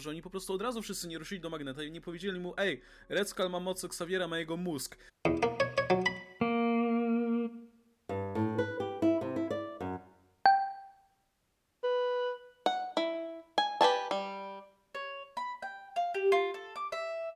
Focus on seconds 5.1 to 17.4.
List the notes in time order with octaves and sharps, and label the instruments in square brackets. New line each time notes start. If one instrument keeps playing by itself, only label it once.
[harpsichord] E2
A#3
C#5
C#5
F#3
B5
[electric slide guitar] A#3
[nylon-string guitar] G2
A2
B4
G4
E4
C3
E4
D5
F#2
[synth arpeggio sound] G5
[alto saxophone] B4
[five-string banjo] F#5
E4
G#5
G4 B4 G#5 A5
G3
[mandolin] C#5
B5
G5
F5
G4
F4
A4
D6
E5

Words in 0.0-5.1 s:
że oni po prostu od razu wszyscy nie ruszyli do Magneta i nie powiedzieli mu, ej, Red Skull ma moc Xaviera, ma jego mózg.